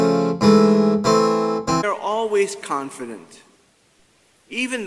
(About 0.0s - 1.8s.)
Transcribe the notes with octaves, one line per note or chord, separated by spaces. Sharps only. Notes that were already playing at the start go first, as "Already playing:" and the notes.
Already playing: C#3 F3 A3
G#2 E3 A3
E3 A3 C4
E3 C4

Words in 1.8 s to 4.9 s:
are always confident, even